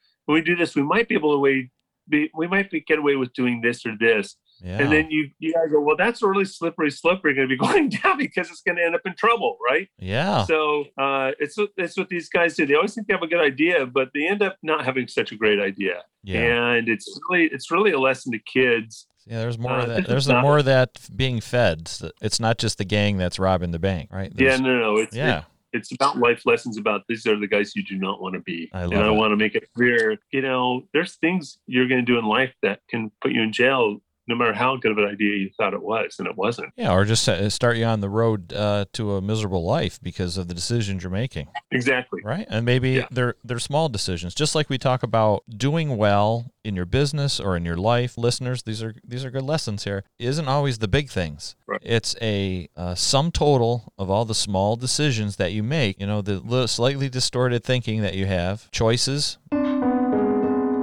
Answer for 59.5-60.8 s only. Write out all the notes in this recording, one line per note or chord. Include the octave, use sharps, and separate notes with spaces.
C4 D4
B3
G#3
G#3 C4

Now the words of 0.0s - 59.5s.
when we do this, we might be able to way be, we might be, get away with doing this or this. Yeah. And then you you guys go, well, that's a really slippery slope you're going to be going down because it's going to end up in trouble, right? yeah. So uh, it's what- it's what these guys do. They always think they have a good idea, but they end up not having such a great idea. Yeah. And it's really it's really a lesson to kids. Yeah, there's more uh, of that. There's not- more of that being fed. It's not just the gang that's robbing the bank, right? Yeah, no, no, it's yeah. It's about life lessons about these are the guys you do not want to be. I love and I it. want to make it clear, you know, there's things you're going to do in life that can put you in jail no matter how good of an idea you thought it was, and it wasn't. Yeah, or just start you on the road uh, to a miserable life because of the decisions you're making, Exactly. right? And maybe Yeah. they're they're small decisions, just like we talk about doing well in your business or in your life. Listeners, these are these are good lessons here. It isn't always the big things. Right. It's a uh, sum total of all the small decisions that you make. You know, the li- slightly distorted thinking that you have, choices.